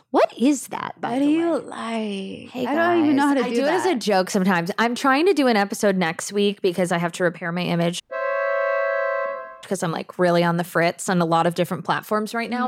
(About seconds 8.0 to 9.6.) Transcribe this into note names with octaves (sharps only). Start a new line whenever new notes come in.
C5 C#5 E5